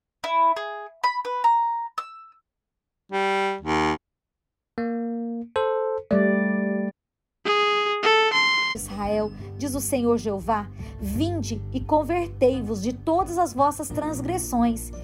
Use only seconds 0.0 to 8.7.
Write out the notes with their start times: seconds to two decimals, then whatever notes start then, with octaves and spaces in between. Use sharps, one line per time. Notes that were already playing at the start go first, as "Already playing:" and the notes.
0.24 E4
0.56 G#4
1.04 B5
1.25 B4
1.44 A#5
1.98 E6
3.12 G3
3.61 D#2
4.78 A#3
5.56 A4 C5
6.11 G3 A3 D5
7.46 G#4
8.03 A4
8.33 C6